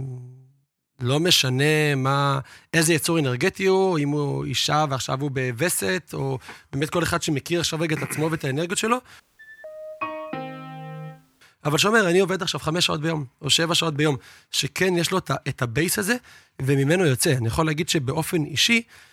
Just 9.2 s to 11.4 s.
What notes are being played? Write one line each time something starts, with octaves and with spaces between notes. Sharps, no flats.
A6
D#5
D#4 D#5 C#6 D#7
D#3 C4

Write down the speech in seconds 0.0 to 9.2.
ולא משנה מה, איזה יצור אנרגטי הוא, אם הוא אישה ועכשיו הוא בווסת, או באמת כל אחד שמכיר עכשיו רגע את עצמו ואת האנרגיות שלו,